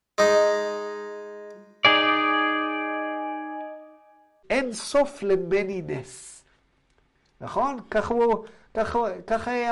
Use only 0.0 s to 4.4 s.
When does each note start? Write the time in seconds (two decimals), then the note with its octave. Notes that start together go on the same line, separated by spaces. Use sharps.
0.18 G#3 D#4
1.85 D#4 G#4 D5